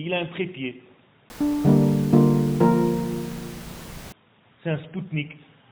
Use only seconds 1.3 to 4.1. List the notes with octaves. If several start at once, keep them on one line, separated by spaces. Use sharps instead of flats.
D4
D3 G3 A#3 D4
D3 G3 A#3 F4
F3 A#3 F4 A#4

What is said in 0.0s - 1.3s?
Il a un trépied.